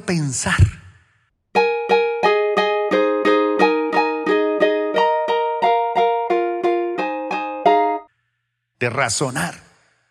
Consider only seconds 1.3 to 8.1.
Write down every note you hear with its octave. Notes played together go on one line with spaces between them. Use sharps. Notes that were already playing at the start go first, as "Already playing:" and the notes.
A#4 G#5
A#4 G#5
G#4 D#5 G#5
G#4 D#5 G#5
D#4 G#4 C5
D#4 G#4 C5
D#4 A#4 G#5
D#4 A#4 G#5
D#4 G#4 D#5
D#4 G#4 D#5
A#4 D#5 A#5
A#4 D#5 A#5
A#4 F5 A#5
A#4 F5 A#5
F4 A#4 F5
F4 A#4 F5
D#4 C5 G#5
D#4 C5 G#5
D#4 G#4 F5 A#5